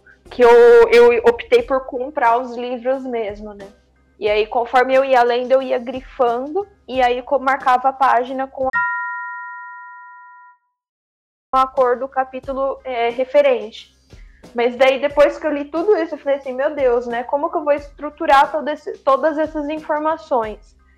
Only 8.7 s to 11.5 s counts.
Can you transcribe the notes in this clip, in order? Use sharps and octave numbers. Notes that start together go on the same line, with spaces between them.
B5 F6 A#6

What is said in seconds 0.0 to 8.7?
que eu, eu optei por comprar os livros mesmo, né? E aí, conforme eu ia lendo, eu ia grifando, e aí marcava a página com